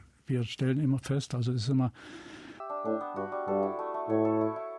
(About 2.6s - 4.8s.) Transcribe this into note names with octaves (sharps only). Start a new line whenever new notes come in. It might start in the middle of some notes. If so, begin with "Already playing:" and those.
Already playing: G4 E5
D4
A2 D4
B3
G2 F#4
G3
G2 A4
E4
A3
A3
A2 C#5
A4
E4
E4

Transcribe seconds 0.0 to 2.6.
wir stellen immer fest, also es ist immer äh,